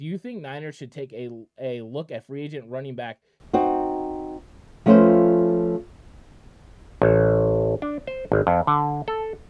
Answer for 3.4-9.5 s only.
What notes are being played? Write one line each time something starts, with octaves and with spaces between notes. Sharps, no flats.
C4 D#4 F#4
F3 A3 C#4 F4 B4 C5
A1
D4
C5
G#1
F2
D3
A4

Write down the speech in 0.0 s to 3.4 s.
Do you think Niners should take a a look at free agent running back